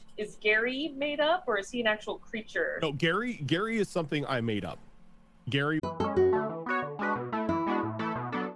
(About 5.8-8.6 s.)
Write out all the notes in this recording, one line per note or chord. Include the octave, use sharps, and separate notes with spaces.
E3 B4
G#3 C#4 A4
F#2 F#4
D3 A3
E3
B3 F#4 C#5
D3
G#3 D4 F#4 B4
B2
A3 E4
E3 E4
G#3 B3 D4 F#4
A2
E3 A3 E4 A4
B2
F#3 B3 D4 A4